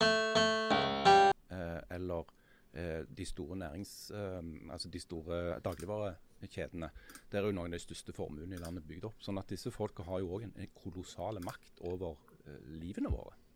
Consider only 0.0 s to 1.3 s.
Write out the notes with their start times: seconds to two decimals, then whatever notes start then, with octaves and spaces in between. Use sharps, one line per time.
0.01 A3
0.36 A3
0.71 C#2
1.06 G3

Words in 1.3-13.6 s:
eh, eller eh, de store nærings... Eh, altså de store dagligvare kjedene. Der er jo noen av de største formuene i landet bygd opp. Sånn at disse folka har jo òg en, en kolossal makt over eh, livene våre.